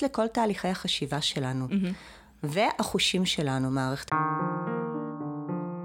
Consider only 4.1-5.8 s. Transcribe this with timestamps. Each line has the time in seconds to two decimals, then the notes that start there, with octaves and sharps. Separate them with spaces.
4.12 D3 D#3
4.39 F3
4.67 A#3
4.94 D4
5.20 D3
5.49 F3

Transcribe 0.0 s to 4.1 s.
לכל תהליכי החשיבה שלנו. Mm-hmm. והחושים שלנו, מערכת